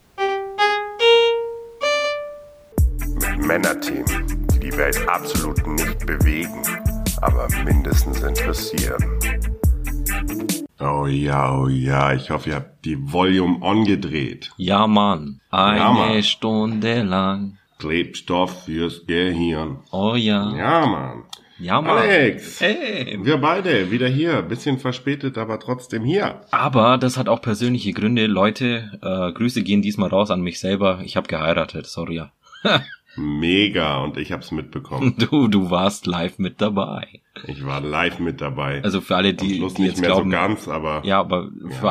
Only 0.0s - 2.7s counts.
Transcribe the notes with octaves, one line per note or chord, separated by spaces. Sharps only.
G4
G#4
A#4
D5